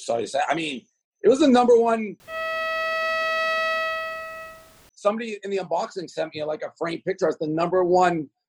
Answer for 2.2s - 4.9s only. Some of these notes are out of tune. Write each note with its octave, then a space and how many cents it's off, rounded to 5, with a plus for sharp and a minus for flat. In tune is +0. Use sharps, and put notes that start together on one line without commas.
E5 -35